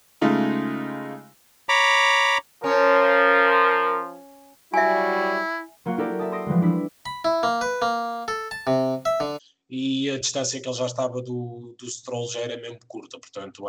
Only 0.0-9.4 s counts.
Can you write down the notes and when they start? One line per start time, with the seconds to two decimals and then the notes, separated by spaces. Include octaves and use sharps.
0.21 C#3 G#3 A3 D#4 F4
1.69 C#5 A#5 B5 D6
2.64 F3 C#4 A#4
4.74 F#3 G3 E4 F#4 E5 G#5
5.85 F#3 A#3 F4 F#4
5.98 E4 F#4 G4 A4 A#4 D5
6.19 E5 A5 D#6
6.32 C6 D#6 A#6 D7
6.46 E3 F3 G3 G#3
6.61 D4 E4 B6
7.06 B5
7.25 E4
7.43 A#3
7.61 B4
7.82 A#3
8.28 A4
8.51 A5
8.67 C3
9.05 E5
9.20 D3